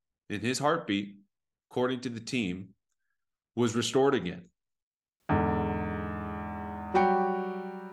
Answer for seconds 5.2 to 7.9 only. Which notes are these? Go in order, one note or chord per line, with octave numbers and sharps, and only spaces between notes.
E2 G#2 D3
F#3 G3 F#4 G4 G5 C#7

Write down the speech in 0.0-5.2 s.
and his heartbeat, according to the team, was restored again.